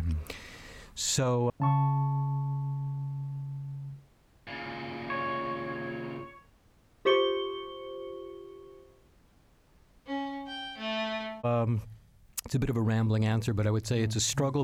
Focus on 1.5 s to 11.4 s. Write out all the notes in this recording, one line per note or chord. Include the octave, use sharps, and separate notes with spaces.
C#3 A5 C#6
A#2 C#3
C#5
F4 G4 C5 C#6 C#7 G7
C#4
G5
A3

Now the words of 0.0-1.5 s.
Mm-hmm. So.